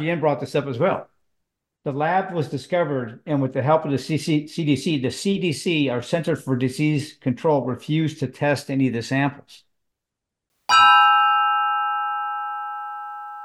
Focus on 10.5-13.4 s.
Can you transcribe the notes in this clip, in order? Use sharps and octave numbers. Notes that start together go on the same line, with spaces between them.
G#5 B5 E6 G6 D#7 F7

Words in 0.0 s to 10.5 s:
Yan brought this up as well. The lab was discovered, and with the help of the CDC, the CDC, our Center for Disease Control, refused to test any of the samples.